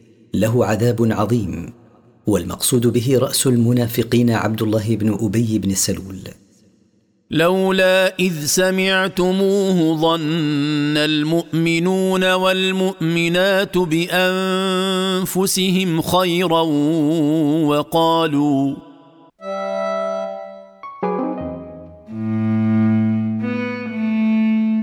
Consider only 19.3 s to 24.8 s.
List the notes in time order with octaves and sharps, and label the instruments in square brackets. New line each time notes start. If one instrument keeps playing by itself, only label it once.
[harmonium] G3 E5
[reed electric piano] C#6
F#3 G#4 B4 G#5 D6
C4 D#4
E2 D#5
[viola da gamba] A2
B3
A3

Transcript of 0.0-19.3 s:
له عذاب عظيم والمقصود به رأس المنافقين عبد الله بن أبي بن سلول. لولا إذ سمعتموه ظن المؤمنون والمؤمنات بأنفسهم خيرا وقالوا